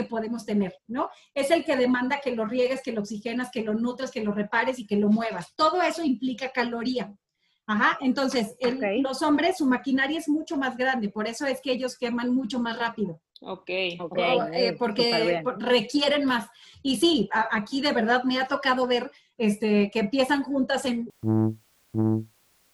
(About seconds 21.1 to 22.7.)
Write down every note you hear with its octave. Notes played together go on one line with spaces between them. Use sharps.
A2
A2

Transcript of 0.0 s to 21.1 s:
podemos tener, ¿no? Es el que demanda que lo riegues, que lo oxigenas, que lo nutres, que lo repares y que lo muevas. Todo eso implica caloría. Ajá, entonces, el, Ok. los hombres, su maquinaria es mucho más grande, por eso es que ellos queman mucho más rápido. Ok. Ok, O, eh, súper porque requieren más. Y sí, a- aquí de verdad me ha tocado ver este, que empiezan juntas en,